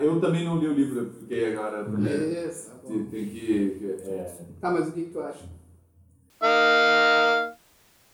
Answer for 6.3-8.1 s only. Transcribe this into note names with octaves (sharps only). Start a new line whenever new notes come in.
A#3 D#4 F5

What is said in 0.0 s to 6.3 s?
Eu também não li o livro, eu fiquei agora tá bom. Tem, tem que. é, Tá, mas o que, que tu acha?